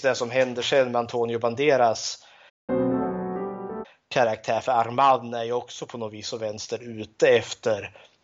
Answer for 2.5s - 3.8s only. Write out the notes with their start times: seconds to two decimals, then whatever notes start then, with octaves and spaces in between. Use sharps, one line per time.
2.69 B2 F#3 B3 C4 C5
2.80 C4 C5
2.91 A3 A4
3.02 F#3 F#4
3.35 G3 G4
3.69 A3 A4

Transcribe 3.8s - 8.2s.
karaktär för Armand är ju också på något vis och vänster ute efter